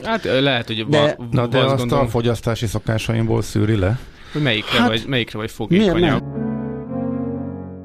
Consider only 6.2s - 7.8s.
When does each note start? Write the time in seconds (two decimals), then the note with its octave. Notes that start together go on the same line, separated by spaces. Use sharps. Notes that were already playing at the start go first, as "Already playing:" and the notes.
Already playing: D2 C#3
6.32 A3 B3
6.87 F#2 C#3 A#3 C4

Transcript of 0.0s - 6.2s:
Hát lehet, hogy de, va, de azt gondolom, a fogyasztási szokásaimból szűri le. Melyikre, hát, vagy, melyikre vagy fogékonyabb?